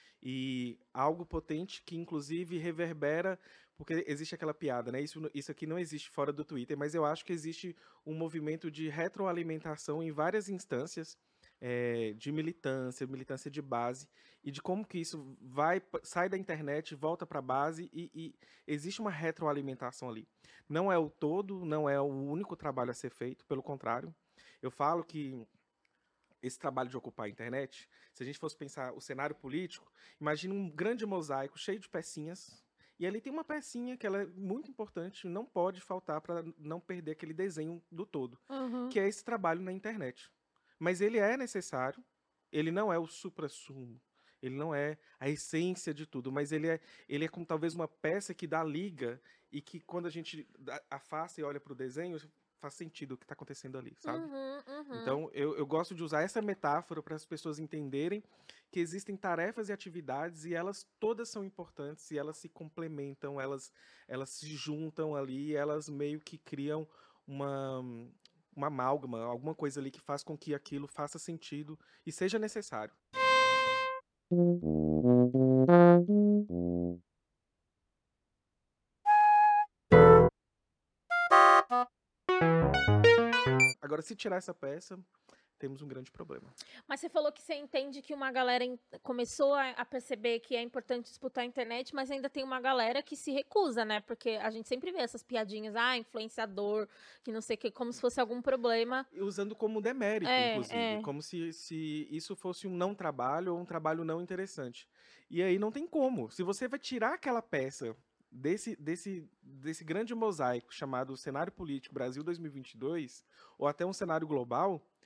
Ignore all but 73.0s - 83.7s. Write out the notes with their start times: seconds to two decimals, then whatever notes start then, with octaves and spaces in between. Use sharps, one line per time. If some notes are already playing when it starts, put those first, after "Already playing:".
73.17 C5
74.32 F3
74.63 D#2
75.03 B2
75.34 C3
75.68 F3
76.08 G#3
76.50 F2
79.06 G#5
79.92 E1 A4 B4
81.11 F5
81.31 F4 G4 C#5 D#5
81.71 B3
82.29 F#4
82.41 E3
82.62 C#2
82.74 F#5
82.88 G#2
83.04 A#4
83.18 A#3
83.33 B4
83.46 C3
83.60 D7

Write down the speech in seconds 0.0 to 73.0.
e algo potente que inclusive reverbera, porque existe aquela piada, né? Isso, isso aqui não existe fora do Twitter, mas eu acho que existe um movimento de retroalimentação em várias instâncias é, de militância, militância de base, e de como que isso vai, sai da internet, volta para a base, e, e, existe uma retroalimentação ali. Não é o todo, não é o único trabalho a ser feito, pelo contrário. Eu falo que esse trabalho de ocupar a internet, se a gente fosse pensar o cenário político, imagine um grande mosaico cheio de pecinhas, e ali tem uma pecinha que ela é muito importante, não pode faltar para não perder aquele desenho do todo, uhum. que é esse trabalho na internet. Mas ele é necessário, ele não é o supra-sumo, ele não é a essência de tudo, mas ele é, ele é como talvez uma peça que dá liga e que quando a gente afasta e olha para o desenho, faz sentido o que está acontecendo ali, sabe? Uhum, uhum. Então, eu, eu gosto de usar essa metáfora para as pessoas entenderem que existem tarefas e atividades e elas todas são importantes e elas se complementam, elas, elas se juntam ali, elas meio que criam uma, uma amálgama, alguma coisa ali que faz com que aquilo faça sentido e seja necessário.